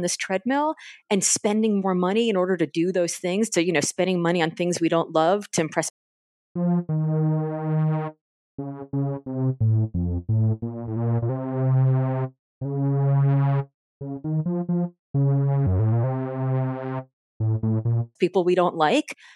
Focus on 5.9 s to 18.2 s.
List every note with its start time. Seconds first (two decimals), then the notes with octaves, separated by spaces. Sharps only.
6.55 F3
6.89 D#3
8.58 C#3
8.93 C#3
9.26 C3
9.61 A2
9.94 F2
10.29 A2
10.62 A#2
10.87 A2
10.97 A#2
11.22 A#2
11.29 C3
12.61 C3
12.65 C#3
14.01 C#3
14.24 D#3
14.46 F3
14.69 F3
15.14 C#3
15.66 F#2
15.79 A2
15.92 A#2
16.04 C3
17.40 A2
17.63 A2
17.85 A#2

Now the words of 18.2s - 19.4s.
people we don't like.